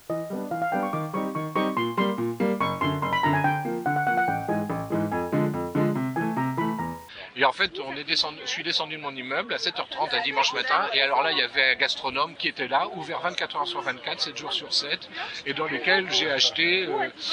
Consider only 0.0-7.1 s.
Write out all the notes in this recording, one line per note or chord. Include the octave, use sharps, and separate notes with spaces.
E3 D#5
G3 B3 D4
E3 F5
F5
G3 B3 D4 G5
C#6
D#3 D6
G3 C4 D#4 G4 C#6
D#3 C#6
G3 C4 D#4 G4 C#6
A#2 C6
G3 A#3 C6
A#2
G3 A#3
F#1 C#6
F#2 D3 C6
F#1 C6
B5
F#2 D3 A#5
G#5
D3 G5
F3 A#3
D3 F#5
F#5
F3 A#3 F#5
F#5
A1 G5
G#2 E3 G#3 G#5
A1
G#2 E3 G#3
F2 G#5
D3 F3 G#3
F2
D3 F3 G#3
C3
E3 A3 G#5
C3 A#5
E3 A3 B5
E2 A#5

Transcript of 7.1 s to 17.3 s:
Et en fait, on est descendu, je suis descendu de mon immeuble à 7h30 un dimanche matin. Et alors là, il y avait un gastronome qui était là, ouvert 24 heures sur 24, 7 jours sur 7, et dans lequel j'ai acheté euh,